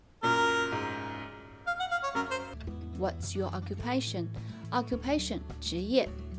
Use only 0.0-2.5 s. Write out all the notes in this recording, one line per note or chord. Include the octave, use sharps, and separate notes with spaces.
F#2 A#2 A#4
G#2
F5
F#5
F5
C#5
F#2 A#4
C5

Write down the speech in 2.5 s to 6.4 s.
What's your occupation? Occupation 职业。